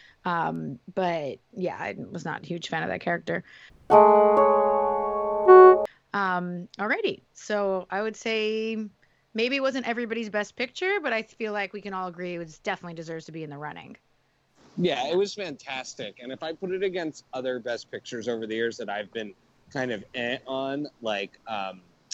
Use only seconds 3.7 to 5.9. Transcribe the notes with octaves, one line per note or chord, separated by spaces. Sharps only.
G#3 A3 F#5
C#5
F#4